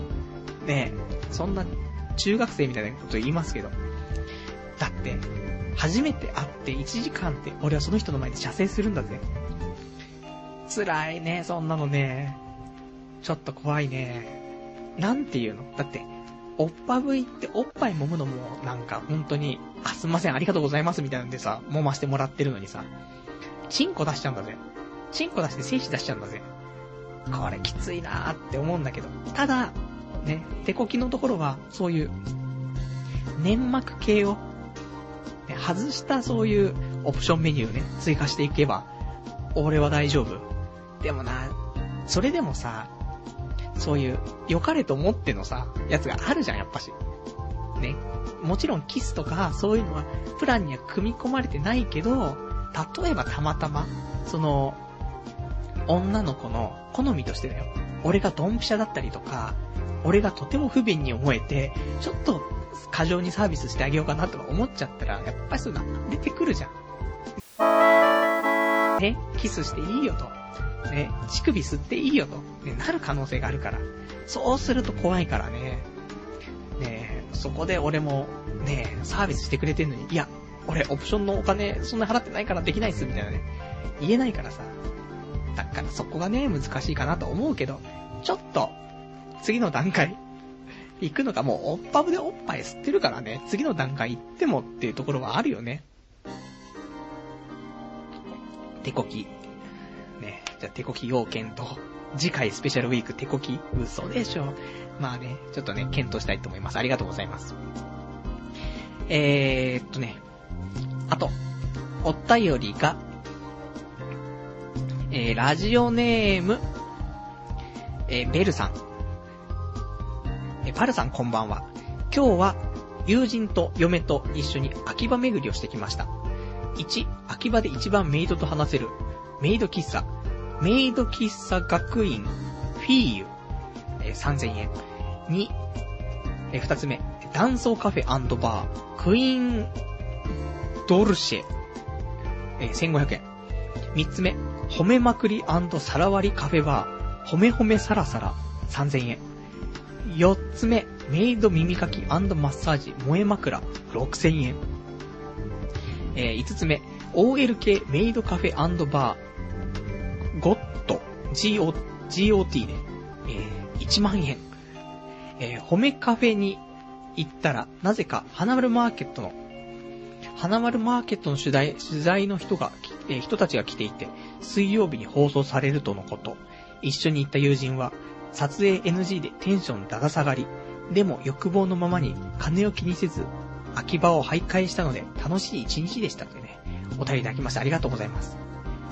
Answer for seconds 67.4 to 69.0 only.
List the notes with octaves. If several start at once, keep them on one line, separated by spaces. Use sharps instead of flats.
A3 C#4 E4 D#5
E5
D5
E5
A3 C#4 E4 E5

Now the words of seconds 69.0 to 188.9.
ね、キスしていいよと。ね、乳首吸っていいよと。ね、なる可能性があるから。そうすると怖いからね。ねそこで俺も、ねサービスしてくれてんのに、いや、俺オプションのお金そんな払ってないからできないっす、みたいなね。言えないからさ。だからそこがね、難しいかなと思うけど、ちょっと、次の段階、行くのかもう、おっぱぶでおっぱい吸ってるからね、次の段階行ってもっていうところはあるよね。手こき。じゃあ手こき要件と、次回スペシャルウィーク手こき嘘でしょ。まあね、ちょっとね、検討したいと思います。ありがとうございます。えーっとね、あと、お便りが、えー、ラジオネーム、えー、ベルさん。えー、パルさんこんばんは。今日は、友人と嫁と一緒に秋葉巡りをしてきました。1、秋葉で一番メイドと話せる、メイド喫茶、メイド喫茶学院、フィーユ、えー、3000円。2、えー、二つ目、ダンソーカフェバー、クイーン、ドルシェ、えー、1500円。三つ目、褒めまくりさらわりカフェバー、褒め褒めサラサラ、3000円。四つ目、メイド耳かきマッサージ、萌え枕、6000円。えー、五つ目、OL 系メイドカフェ バー、ゴット、GO、GOT ね、えー、1万円。えー、褒めカフェに行ったら、なぜか、花丸マーケットの、花丸マーケットの取材、取材の人が、えー、人たちが来ていて、水曜日に放送されるとのこと。一緒に行った友人は、撮影 NG でテンションだだ下がり。でも欲望のままに金を気にせず、秋葉を徘徊したので楽しい一日でしたってね、お便りいただきましてありがとうございます。